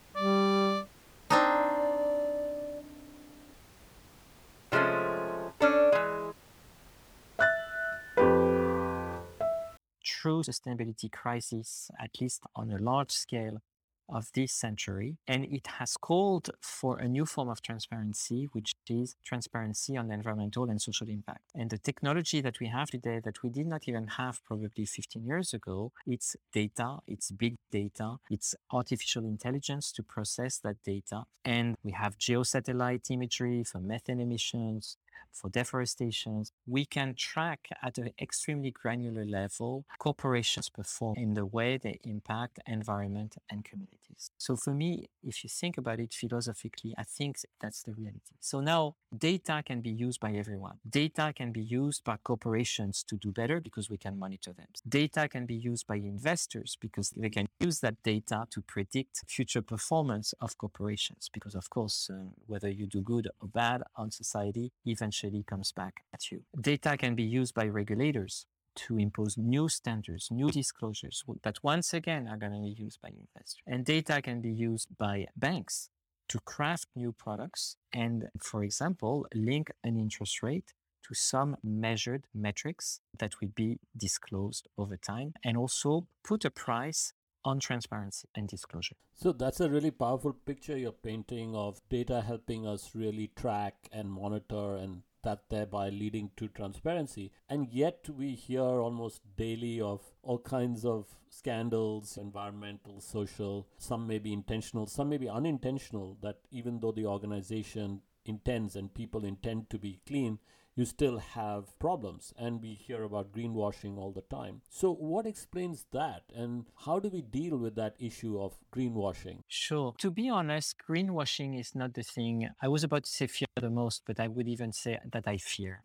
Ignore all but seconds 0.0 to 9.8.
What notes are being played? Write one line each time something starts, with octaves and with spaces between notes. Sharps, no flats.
G3 D5
C4 D4 D#4 D5
C3 F3 G#3 A3 C#4
C#4 D4 A4
E3 G#3
E5 F#6 A6
F2 G4 B4
E5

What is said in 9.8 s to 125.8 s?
true sustainability crisis, at least on a large scale, of this century. And it has called for a new form of transparency, which is transparency on the environmental and social impact. And the technology that we have today that we did not even have probably 15 years ago, it's data, it's big data, it's artificial intelligence to process that data. And we have geosatellite imagery for methane emissions, for deforestation, we can track at an extremely granular level corporations perform in the way they impact environment and communities. So for me, if you think about it philosophically, I think that's the reality. So now data can be used by everyone. Data can be used by corporations to do better because we can monitor them. Data can be used by investors because they can use that data to predict future performance of corporations. Because of course, uh, whether you do good or bad on society, even eventually comes back at you. Data can be used by regulators to impose new standards, new disclosures that once again are going to be used by investors. And data can be used by banks to craft new products and, for example, link an interest rate to some measured metrics that will be disclosed over time and also put a price on transparency and disclosure. So that's a really powerful picture you're painting of data helping us really track and monitor and that thereby leading to transparency. And yet we hear almost daily of all kinds of scandals, environmental, social, some may be intentional, some may be unintentional, that even though the organization intends and people intend to be clean, you still have problems. And we hear about greenwashing all the time. So, what explains that? And how do we deal with that issue of greenwashing? Sure. To be honest, greenwashing is not the thing I was about to say fear the most, but I would even say that I fear.